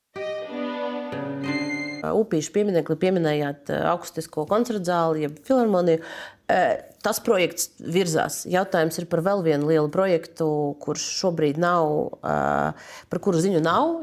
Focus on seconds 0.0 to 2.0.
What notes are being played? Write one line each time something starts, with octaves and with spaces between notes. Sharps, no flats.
G4 D#5
B3 D4
C#3
D3 C5 D#5 C7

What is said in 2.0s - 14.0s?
upīšu pieminiekli, pieminējāt eh, augstisko koncertu zāli, jeb filharmoniju. Tas projekts virzās. Jautājums ir par vēl vienu lielu projektu, kurš šobrīd nav, par kuru ziņu nav.